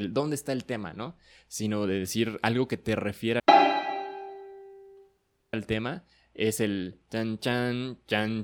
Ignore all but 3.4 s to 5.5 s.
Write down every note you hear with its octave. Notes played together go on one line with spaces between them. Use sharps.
G4 G5 G#5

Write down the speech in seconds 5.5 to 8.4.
al tema, es el chan chan, chan